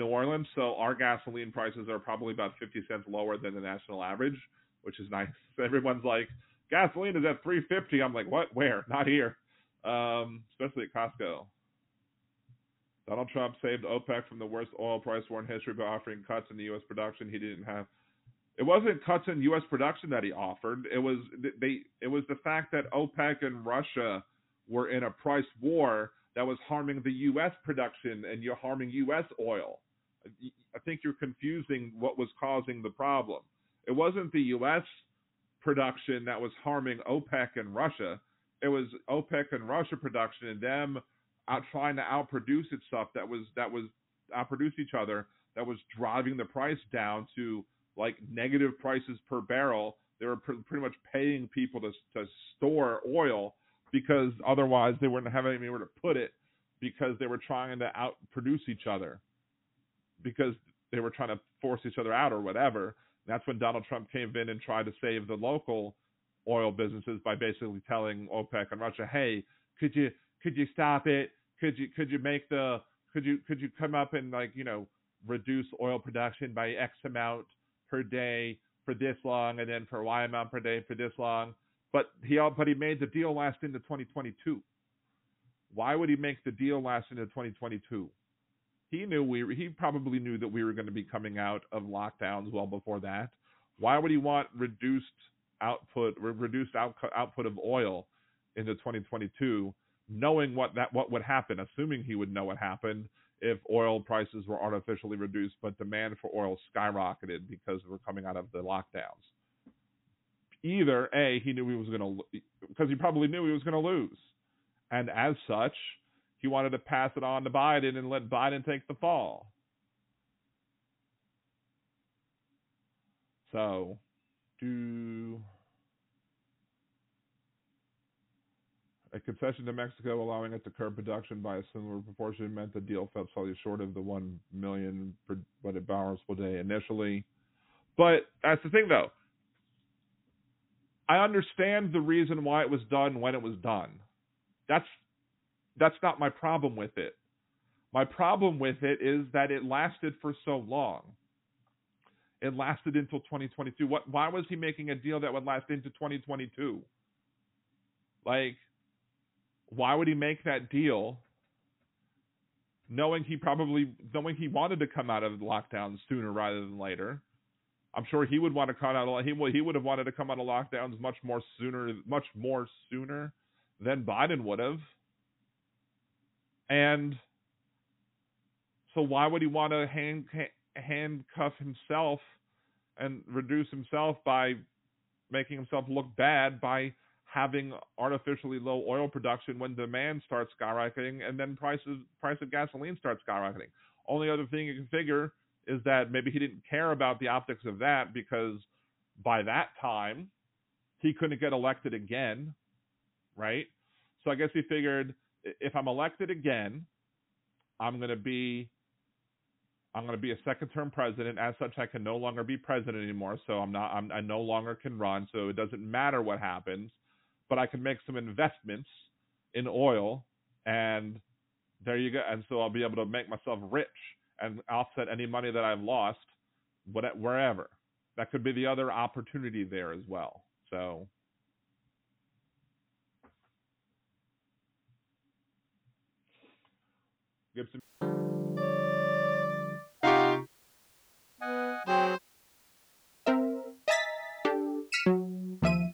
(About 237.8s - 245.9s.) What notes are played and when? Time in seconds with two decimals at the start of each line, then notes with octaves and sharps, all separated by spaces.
238.01 D3 F3 G3
238.58 C#5 D5
240.03 C3 D#4 F4 G4 F5 F#5 A#5 C#6
241.41 B3 D#5 F#5 G#5
241.87 F#3 C4 G#4 C5 G5
243.26 C4 A#4 E5
243.88 D#5 E5 G#5 A#5 A6 B6
244.45 D4 G4 A4
244.92 F6 B6 C#7 D#7 E7
245.06 F#3
245.62 D#2 F3 E5 D#7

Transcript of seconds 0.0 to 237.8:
New Orleans, so our gasoline prices are probably about 50 cents lower than the national average, which is nice. Everyone's like, gasoline is at 350. I'm like, what? Where? Not here. Um, especially at Costco. Donald Trump saved OPEC from the worst oil price war in history by offering cuts in the U.S. production he didn't have it wasn't cuts in U.S. production that he offered. It was they. It was the fact that OPEC and Russia were in a price war that was harming the U.S. production and you're harming U.S. oil. I think you're confusing what was causing the problem. It wasn't the U.S. production that was harming OPEC and Russia. It was OPEC and Russia production and them out trying to outproduce itself that was that was outproduce each other that was driving the price down to like negative prices per barrel. They were pr- pretty much paying people to, to store oil because otherwise they wouldn't have anywhere to put it because they were trying to outproduce each other because they were trying to force each other out or whatever. That's when Donald Trump came in and tried to save the local oil businesses by basically telling OPEC and Russia, "Hey, could you could you stop it? Could you could you make the could you could you come up and like you know reduce oil production by X amount per day for this long, and then for Y amount per day for this long. But he but he made the deal last into 2022. Why would he make the deal last into 2022? He knew we he probably knew that we were going to be coming out of lockdowns well before that. Why would he want reduced output reduced out, output of oil into 2022, knowing what that what would happen, assuming he would know what happened if oil prices were artificially reduced, but demand for oil skyrocketed because we're coming out of the lockdowns. Either A, he knew he was going to, because he probably knew he was going to lose. And as such, he wanted to pass it on to Biden and let Biden take the fall. So, do A concession to Mexico allowing it to curb production by a similar proportion meant the deal fell slightly short of the one million per what it barrels per day initially. But that's the thing, though. I understand the reason why it was done when it was done. That's that's not my problem with it. My problem with it is that it lasted for so long. It lasted until 2022. What? Why was he making a deal that would last into 2022? Like, why would he make that deal knowing he probably knowing he wanted to come out of the lockdowns sooner rather than later? I'm sure he would want to cut out. He would he would have wanted to come out of lockdowns much more sooner, much more sooner than Biden would have. And so why would he want to hand, handcuff himself and reduce himself by making himself look bad by having artificially low oil production when demand starts skyrocketing and then prices price of gasoline starts skyrocketing. Only other thing you can figure is that maybe he didn't care about the optics of that because by that time he couldn't get elected again, right? So I guess he figured if I'm elected again, I'm going to be I'm going to be a second term president. As such, I can no longer be president anymore. So I'm not, I'm, I no longer can run. So it doesn't matter what happens, but I can make some investments in oil and there you go. And so I'll be able to make myself rich and offset any money that I've lost wherever. That could be the other opportunity there as well. So Gibson